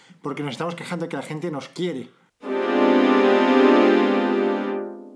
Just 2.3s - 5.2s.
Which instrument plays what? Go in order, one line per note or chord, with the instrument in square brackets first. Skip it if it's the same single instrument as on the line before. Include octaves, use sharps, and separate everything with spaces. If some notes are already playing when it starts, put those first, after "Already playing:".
[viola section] G#3 B3 C4 D4 F4 G4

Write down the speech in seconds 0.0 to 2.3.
porque nos estamos quejando de que la gente nos quiere.